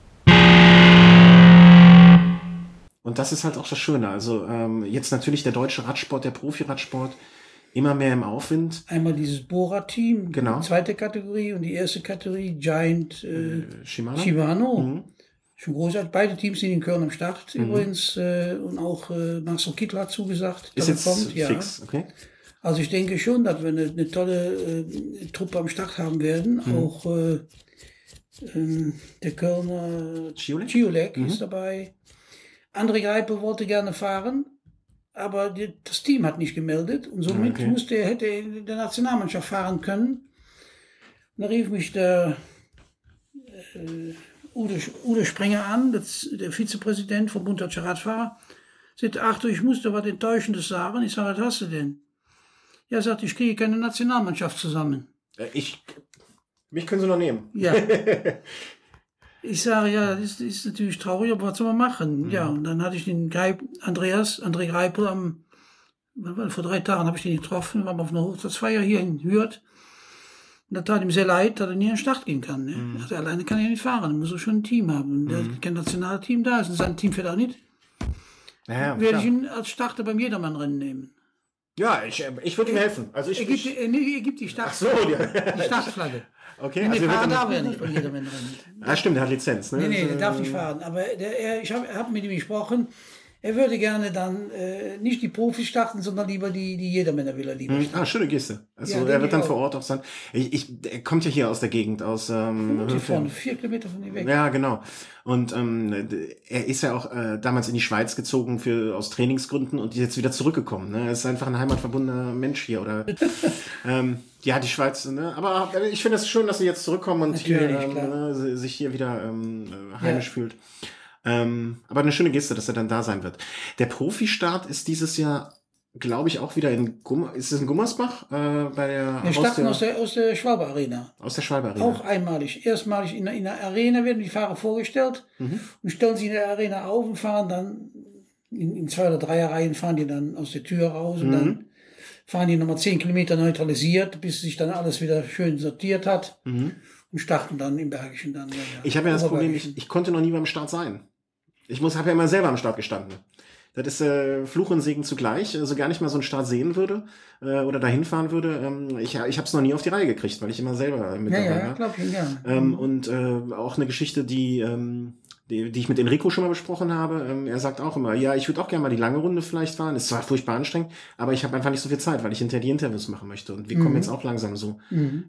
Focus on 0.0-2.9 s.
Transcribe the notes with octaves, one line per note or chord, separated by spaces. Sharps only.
F3 G#4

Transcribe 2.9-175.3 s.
Und das ist halt auch das Schöne. Also ähm, jetzt natürlich der deutsche Radsport, der Profi-Radsport, immer mehr im Aufwind. Einmal dieses Bora-Team, genau. die zweite Kategorie und die erste Kategorie Giant äh, äh Shimano. Shimano. Mhm. Schon großartig. Beide Teams sind in Köln am Start mhm. übrigens äh, und auch äh, Marcel Kittler hat zugesagt, ist dass er kommt. Ja. Fix. Okay. Also ich denke schon, dass wir eine, eine tolle äh, Truppe am Start haben werden. Mhm. Auch äh, ähm, der Kölner Ciolek mhm. ist dabei. André Greipe wollte gerne fahren, aber die, das Team hat nicht gemeldet und somit okay. musste, hätte er in der Nationalmannschaft fahren können. Da rief mich der äh, Ude, Ude Sprenger an, das, der Vizepräsident vom Bund Deutscher Radfahrer. Sagt, ach du, ich muss dir was Enttäuschendes sagen. Ich sage, was hast du denn? Ja, sagt, ich kriege keine Nationalmannschaft zusammen. Äh, ich, mich können Sie noch nehmen. Ja. Ich sage, ja, das ist, ist natürlich traurig, aber was soll man machen? Mhm. Ja, und dann hatte ich den Greip, Andreas, André Greipel am, vor drei Tagen habe ich den getroffen, waren auf einer Hochzeitsfeier hier in Hürth. Und da tat ihm sehr leid, dass er nie an den Start gehen kann. Ne? Mhm. Also alleine kann er nicht fahren, er muss er schon ein Team haben. Mhm. kein Nationalteam da ist und sein Team fährt auch nicht. Ja, Werde ich ihn als Starter beim Jedermann-Rennen nehmen. Ja, ich, ich würde ihm helfen. Also ich, er, gibt, ich, nee, er gibt die Start, Ach so, die, die Startflagge. Okay, nee, also fahren darf er nicht von Jedermann Rennen. Ah, stimmt, der hat Lizenz. Ne? Nee, nee, der darf nicht fahren. Aber der, er, ich habe hab mit ihm gesprochen, er würde gerne dann äh, nicht die Profis starten, sondern lieber die, die Jedermänner will er lieber hm. Ah, schöne Geste. Also ja, er wird dann auch. vor Ort auch sein. Ich, ich, er kommt ja hier aus der Gegend, aus ähm, vorne, vier Kilometer von hier weg. Ja, genau. Und ähm, er ist ja auch äh, damals in die Schweiz gezogen für aus Trainingsgründen und ist jetzt wieder zurückgekommen. Ne? Er ist einfach ein heimatverbundener Mensch hier. Oder ähm, ja, die Schweiz, ne? Aber ich finde es schön, dass sie jetzt zurückkommen und hier, ähm, ne, sich hier wieder ähm, heimisch ja. fühlt. Ähm, aber eine schöne Geste, dass er dann da sein wird. Der Profi-Start ist dieses Jahr, glaube ich, auch wieder in Gum ist es in Gummersbach äh, bei der. Wir starten aus der aus der Schwabe Arena. Aus der Schwabe Arena. Auch einmalig. Erstmalig in, in der Arena werden die Fahrer vorgestellt mhm. und stellen sie in der Arena auf und fahren dann in, in zwei oder drei Reihen fahren die dann aus der Tür raus und mhm. dann fahren die nochmal zehn Kilometer neutralisiert, bis sich dann alles wieder schön sortiert hat. Mhm. Und starten dann im Bergischen dann. Ja, ich habe ja das Problem, ich, ich konnte noch nie beim Start sein. Ich muss, habe ja immer selber am Start gestanden. Das ist äh, Fluch und Segen zugleich. Also gar nicht mal so einen Start sehen würde äh, oder dahin fahren würde. Ähm, ich ich habe es noch nie auf die Reihe gekriegt, weil ich immer selber mit ja, dabei ja, war. Glaub ich, ja. Ähm, und äh, auch eine Geschichte, die ähm, die, die ich mit Enrico schon mal besprochen habe. Ähm, er sagt auch immer, ja, ich würde auch gerne mal die lange Runde vielleicht fahren. Ist zwar furchtbar anstrengend, aber ich habe einfach nicht so viel Zeit, weil ich hinterher die Interviews machen möchte. Und wir mhm. kommen jetzt auch langsam so mhm.